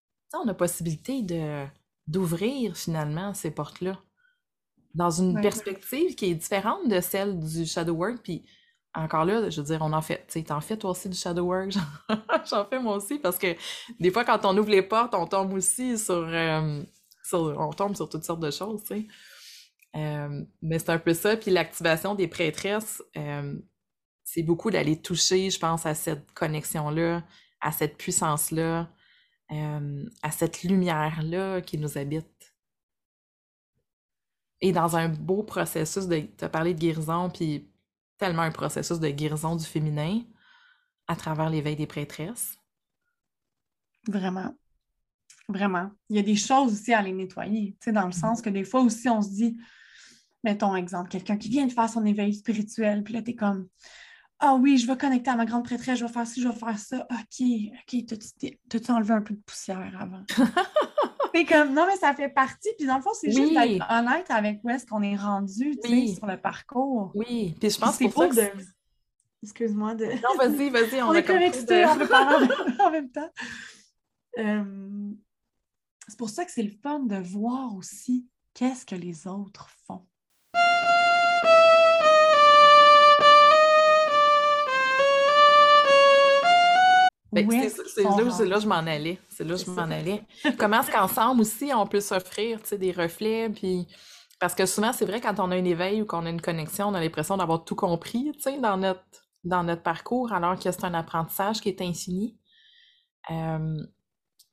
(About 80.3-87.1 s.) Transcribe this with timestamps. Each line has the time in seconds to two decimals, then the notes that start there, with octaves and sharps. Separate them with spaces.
80.56 F5
80.85 F5
81.45 E5
82.04 D#5
82.34 D5
83.22 D5
83.51 D#5
84.10 D5
84.69 C5
84.99 C#5
85.29 D5
85.87 C#5
86.46 F5
86.75 F#5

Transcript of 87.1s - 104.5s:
Ben, c'est là, là, je m'en allais. C'est là je m'en allais. Comment est-ce qu'ensemble aussi, on peut s'offrir des reflets, puis parce que souvent, c'est vrai, quand on a un éveil ou qu'on a une connexion, on a l'impression d'avoir tout compris, dans notre, dans notre parcours, alors que c'est un apprentissage qui est infini. Euh,